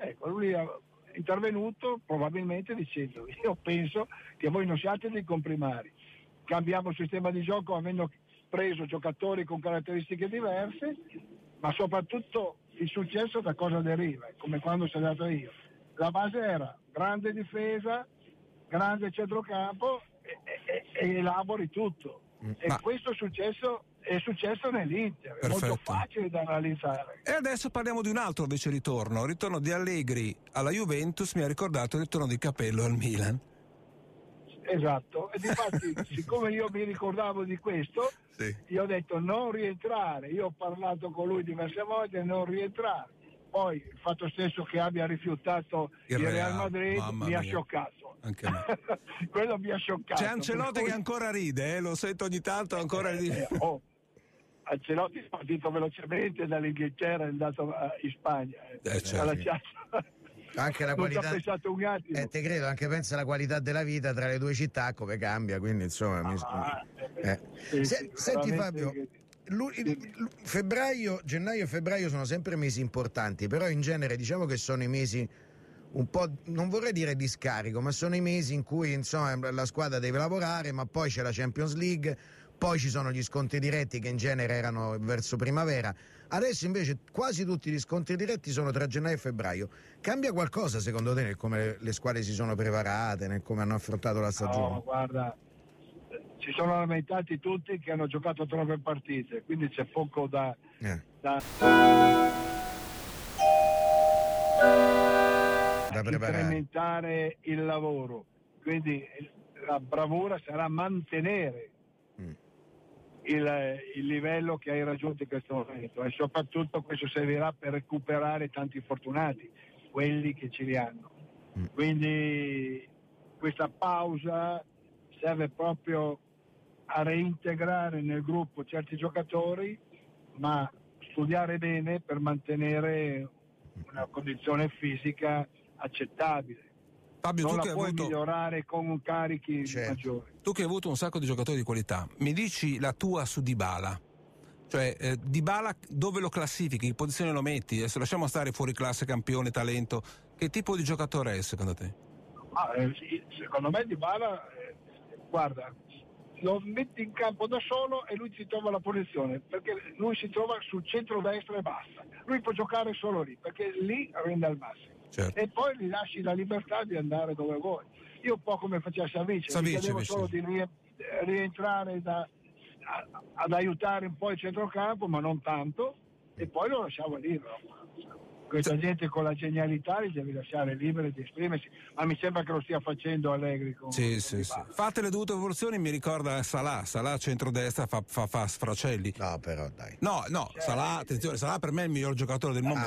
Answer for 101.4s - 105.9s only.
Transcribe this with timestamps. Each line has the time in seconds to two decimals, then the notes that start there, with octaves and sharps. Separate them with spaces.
101.61 B2 G#3 E4 B4 F#5
103.38 D#5 F5 G5
104.59 B3 G4 D5 F#6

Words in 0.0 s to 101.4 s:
Ecco, lui è intervenuto probabilmente dicendo io penso che voi non siate dei comprimari, cambiamo il sistema di gioco avendo preso giocatori con caratteristiche diverse, ma soprattutto il successo da cosa deriva, come quando sono andato io. La base era grande difesa, grande centrocampo e, e- e elabori tutto. E Ma- questo successo, è successo nell'Inter, è molto facile da analizzare. E adesso parliamo di un altro invece ritorno. Il ritorno di Allegri alla Juventus mi ha ricordato il ritorno di Capello al Milan. Esatto, e difatti siccome io mi ricordavo di questo, Sì. io ho detto non rientrare, io ho parlato con lui diverse volte, non rientrare. Poi il fatto stesso che abbia rifiutato Il il, Real Madrid mi ha scioccato. Anche. Quello mi ha scioccato. C'è Ancelotti cui- che ancora ride, eh, lo sento ogni tanto ancora Eh, ride. oh, Ancelotti è partito velocemente dall'Inghilterra e è andato eh, in Spagna. eh. Eh, certo. Anche la Non ci ha qualità. pensato un attimo. Eh, te credo, anche pensa alla qualità della vita tra le due città come cambia, quindi insomma. mi- Ah, eh, Eh. sì, Se- sì, senti Fabio, che- febbraio, gennaio e febbraio sono sempre mesi importanti, però in genere diciamo che sono i mesi un po', non vorrei dire di scarico, ma sono i mesi in cui insomma, la squadra deve lavorare, ma poi c'è la Champions League, poi ci sono gli scontri diretti che in genere erano verso primavera. Adesso invece quasi tutti gli scontri diretti sono tra gennaio e febbraio. Cambia qualcosa secondo te nel come le squadre si sono preparate, nel come hanno affrontato la stagione? No, guarda, si sono lamentati tutti che hanno giocato troppe partite, quindi c'è poco da, Eh, da